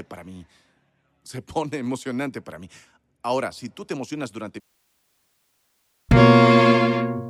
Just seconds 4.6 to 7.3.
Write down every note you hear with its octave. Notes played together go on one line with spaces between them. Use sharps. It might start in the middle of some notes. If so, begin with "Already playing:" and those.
B2 A#3 F4 C#5